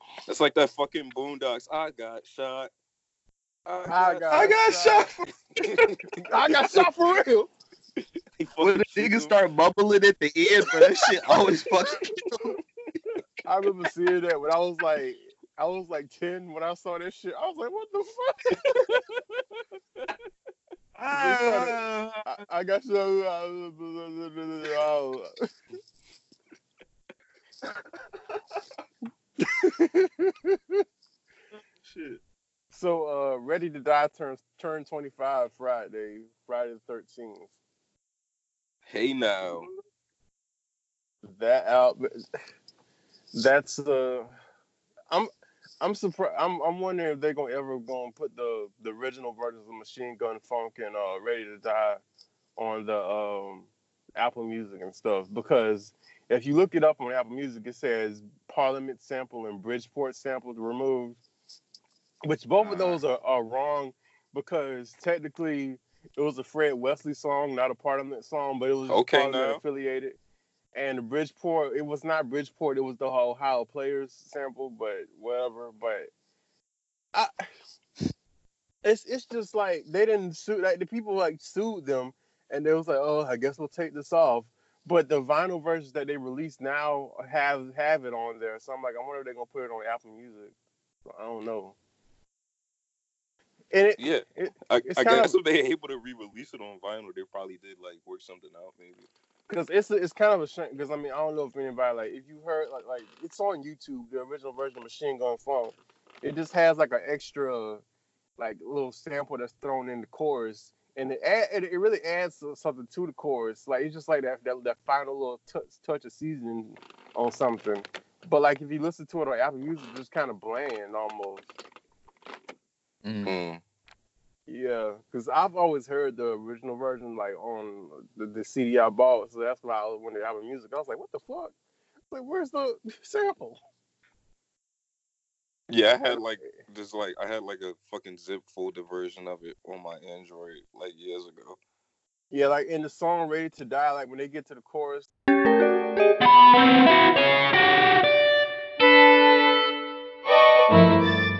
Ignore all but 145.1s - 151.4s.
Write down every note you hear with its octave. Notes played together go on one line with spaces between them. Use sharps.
C#4 G4 G#6 A6
A3 A#4 G5
F#4 D5
G4 G#4 D#5
B3 B5
B3 C4
E4 F#4
G#4 C#5
F#4 G4
D5
D4 A4 B4
B4 D5 D#5 G5 A5 C#6
G2 F3 A3 E4 A#4
D6 A6